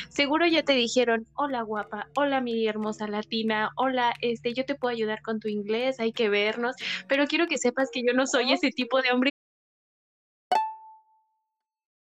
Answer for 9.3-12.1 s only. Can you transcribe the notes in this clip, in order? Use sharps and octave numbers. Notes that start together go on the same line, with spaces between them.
F#5 A5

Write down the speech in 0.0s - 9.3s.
Seguro ya te dijeron, hola guapa, hola mi hermosa latina, hola, este, yo te puedo ayudar con tu inglés, hay que vernos, pero quiero que sepas que yo no soy ese tipo de hombre.